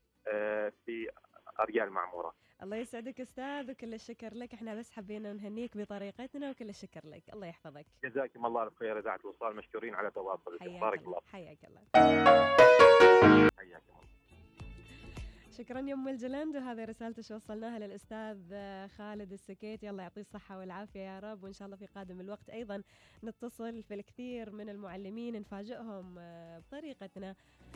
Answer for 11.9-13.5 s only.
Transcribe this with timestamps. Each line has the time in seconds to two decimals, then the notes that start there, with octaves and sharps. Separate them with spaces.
11.94 F#2 D#3 A#3 D#5 F#5
12.26 C#5 F5
12.58 B4 D#5
12.79 A#4 C#5
13.00 F#4 A#4
13.22 G#2 D#3 A#3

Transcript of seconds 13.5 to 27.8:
حياكم الله. شكرا يا أم الجلند وهذه رسالته شو وصلناها للأستاذ خالد السكيتي الله يعطيه الصحة والعافية يا رب وإن شاء الله في قادم الوقت أيضا نتصل في الكثير من المعلمين نفاجئهم آه، بطريقتنا.